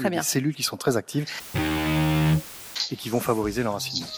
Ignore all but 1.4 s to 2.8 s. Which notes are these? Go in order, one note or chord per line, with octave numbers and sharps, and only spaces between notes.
D#2 D#3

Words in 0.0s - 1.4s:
il y a des cellules qui sont très actives